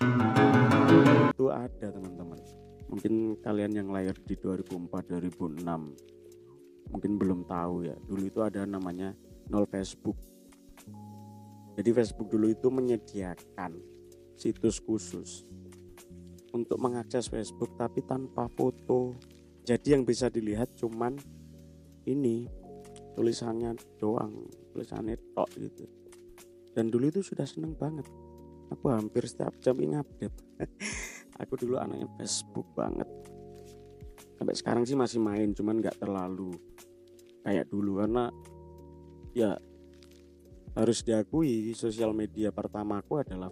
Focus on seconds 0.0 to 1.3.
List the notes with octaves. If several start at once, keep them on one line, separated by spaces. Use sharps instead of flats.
B2
A2
A2 C#3
B2
A2 C#3
C#3 E3
B2 D3